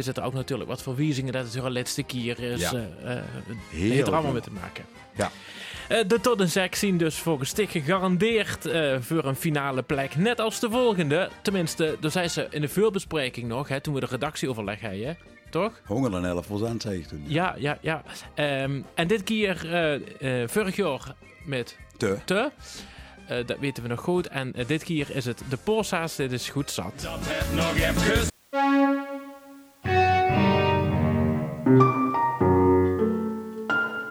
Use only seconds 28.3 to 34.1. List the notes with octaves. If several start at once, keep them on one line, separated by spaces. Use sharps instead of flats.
C#4
F#2 F#4
F#1 A#2 G3 A3 D#4
D#2
C3
D6
A#5
F#2
A3
F6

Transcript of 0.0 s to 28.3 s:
zitten ook natuurlijk wat verwijzingen dat het hun laatste keer is. Ja. eh, eh, Heel heeft er allemaal mee te maken. Ja. Eh, de Toddenzek zien dus volgens Stik gegarandeerd eh, voor een finale plek. Net als de volgende. Tenminste, daar zijn ze in de voorbespreking nog, hè, toen we de redactieoverleg hadden. Toch? Honger dan 11 procent, zei ik toen. Ja, ja, ja. Ehm, en dit keer, eh, eh, vorig jaar met Te. Te. Eh, dat weten we nog goed. En eh, dit keer is het de Porsa's. Dit is goed zat. Dat het nog even